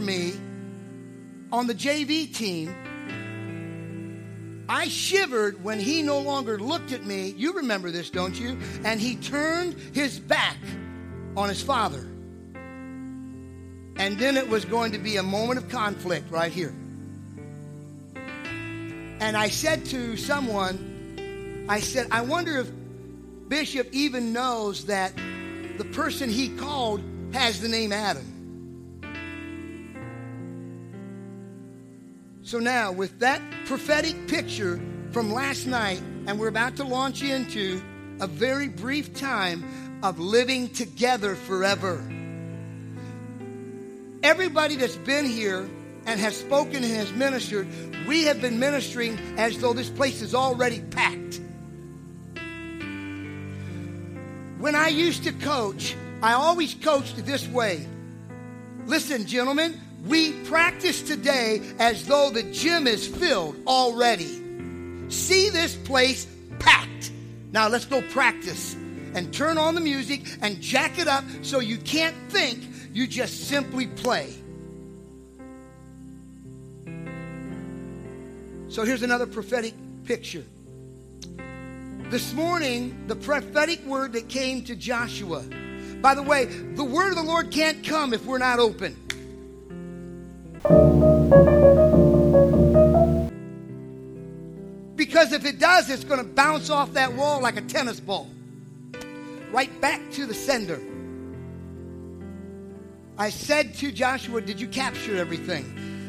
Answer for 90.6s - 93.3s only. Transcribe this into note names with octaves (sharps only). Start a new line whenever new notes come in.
D5
D#2 D3 F3 D#5
D#5
D#2 D3 F3 C#5
D5
C#5
D#5
D#2 D3 F3 D5
D5
C#5
D#2 D3 F3 D5
D#5
E5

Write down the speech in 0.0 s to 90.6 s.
me on the JV team, I shivered when he no longer looked at me. You remember this, don't you? And he turned his back on his father. And then it was going to be a moment of conflict right here. And I said to someone, I said, I wonder if Bishop even knows that the person he called has the name Adam. So now, with that prophetic picture from last night, and we're about to launch into a very brief time of living together forever. Everybody that's been here and has spoken and has ministered, we have been ministering as though this place is already packed. When I used to coach, I always coached this way. Listen, gentlemen, we practice today as though the gym is filled already. See this place packed. Now let's go practice and turn on the music and jack it up so you can't think, you just simply play. So here's another prophetic picture. This morning, the prophetic word that came to Joshua. By the way, the word of the Lord can't come if we're not open.